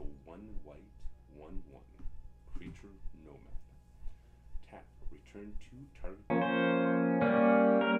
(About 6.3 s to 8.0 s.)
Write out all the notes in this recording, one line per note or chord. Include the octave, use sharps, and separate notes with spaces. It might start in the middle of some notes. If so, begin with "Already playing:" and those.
Already playing: F3 A#3 C#4
C5
G3 A#3 C#4
A#4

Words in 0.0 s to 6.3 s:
one white, one one creature nomad. Tap. Return two target